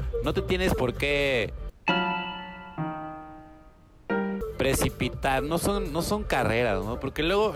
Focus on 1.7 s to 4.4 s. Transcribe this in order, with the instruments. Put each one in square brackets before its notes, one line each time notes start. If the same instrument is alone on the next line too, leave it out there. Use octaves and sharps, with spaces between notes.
[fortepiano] F3 F#3 [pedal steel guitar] A5 B5 F6
[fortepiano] D#3
G3 A#4